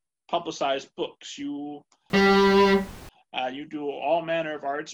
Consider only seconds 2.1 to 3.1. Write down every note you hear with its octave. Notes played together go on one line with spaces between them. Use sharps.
G3